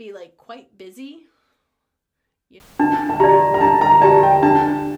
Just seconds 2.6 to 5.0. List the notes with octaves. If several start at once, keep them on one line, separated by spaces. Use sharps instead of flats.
D4 A5
A5
G4 D5 A#5
A#5
D4 A5
A#5
G4 D5 A5
G5
D4 A5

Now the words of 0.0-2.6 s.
be like quite busy. You